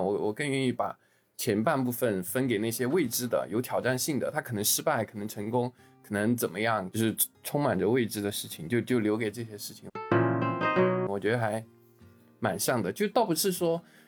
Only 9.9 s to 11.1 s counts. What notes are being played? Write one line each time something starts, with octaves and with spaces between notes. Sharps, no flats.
A4
A#2 C#3 E3 F3
C4
D#4 C5 D#5
B2 F#3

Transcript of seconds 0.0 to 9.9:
我我更愿意把前半部分分给那些未知的、有挑战性的，它可能失败，可能成功，可能怎么样，就是充满着未知的事情，就就留给这些事情。